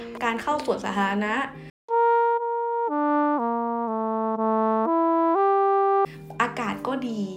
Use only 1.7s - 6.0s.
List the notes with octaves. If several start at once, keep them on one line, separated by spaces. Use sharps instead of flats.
A#4
A#4
D4
A#3
A3
A3
E4
G4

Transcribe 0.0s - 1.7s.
การเข้าสวนสาธารณะ